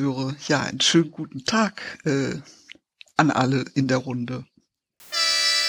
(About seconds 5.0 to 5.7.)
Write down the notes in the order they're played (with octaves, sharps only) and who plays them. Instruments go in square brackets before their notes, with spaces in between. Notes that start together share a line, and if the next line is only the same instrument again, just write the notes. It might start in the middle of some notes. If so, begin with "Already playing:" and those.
[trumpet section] B3 E4 G4 D5 E5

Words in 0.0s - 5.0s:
höre. Ja, einen schönen guten Tag äh, an alle in der Runde.